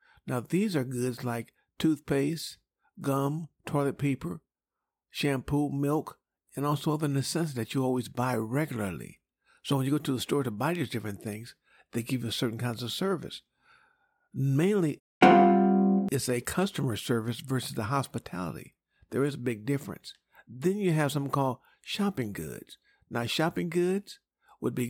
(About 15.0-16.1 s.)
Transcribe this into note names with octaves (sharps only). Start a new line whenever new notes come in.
G3 C4 F4 F#5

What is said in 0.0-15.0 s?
Now these are goods like toothpaste, gum, toilet paper, shampoo, milk, and also other necessities that you always buy regularly. So when you go to the store to buy these different things, they give you certain kinds of service. Mainly